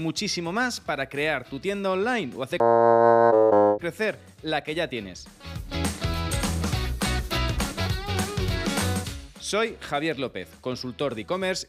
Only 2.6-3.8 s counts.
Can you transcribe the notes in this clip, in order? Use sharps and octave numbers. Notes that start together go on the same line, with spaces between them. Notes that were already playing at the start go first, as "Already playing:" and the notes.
Already playing: A#2
A2
G#2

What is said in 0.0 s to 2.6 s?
muchísimo más para crear tu tienda online o hacer